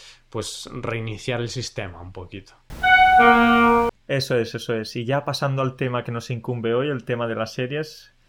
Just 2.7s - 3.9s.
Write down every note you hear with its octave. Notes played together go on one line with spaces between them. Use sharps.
F#5
A#3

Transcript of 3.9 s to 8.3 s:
Eso es, eso es. Y ya pasando al tema que nos incumbe hoy, el tema de las series,